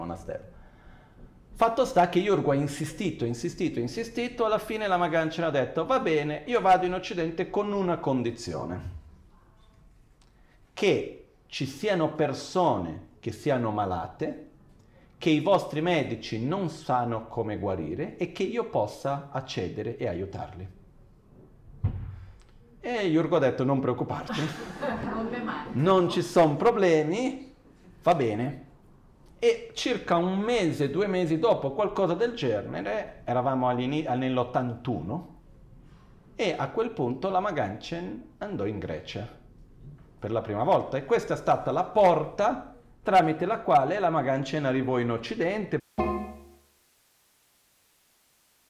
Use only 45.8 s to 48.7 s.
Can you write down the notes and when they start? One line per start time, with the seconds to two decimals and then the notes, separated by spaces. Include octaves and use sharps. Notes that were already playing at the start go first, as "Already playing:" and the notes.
45.98 D2 G#3 B3 F4 C7 D#7